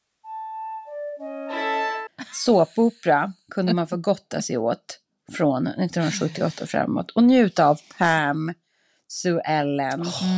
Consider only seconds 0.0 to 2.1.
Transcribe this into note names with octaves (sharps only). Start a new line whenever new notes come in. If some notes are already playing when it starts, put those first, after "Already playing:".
A5
D5
C#4 D#5
E4 A4 A5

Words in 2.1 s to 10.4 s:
såpopera kunde man få gotta sig åt från 1978 och framåt och njuta av Pam, Sue Ellen,